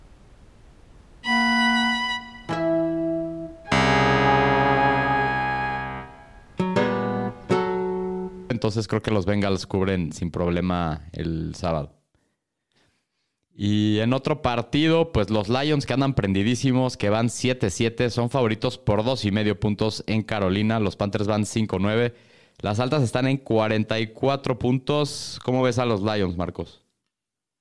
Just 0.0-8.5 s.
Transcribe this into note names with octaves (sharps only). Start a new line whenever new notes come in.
A#3 F#5 B5
E3 E4 E5
C2 C#3 G#4 G#5
F#3
A#2 G3 G#3 B3 G#4
F#3 F#4 A4